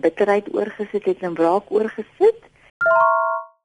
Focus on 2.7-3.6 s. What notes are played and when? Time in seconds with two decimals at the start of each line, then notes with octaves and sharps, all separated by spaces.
2.81 F6
2.86 E5
2.91 C6
2.95 A#5
3.00 C#6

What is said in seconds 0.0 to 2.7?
bitterheid oorgesit het en wraak oorgesit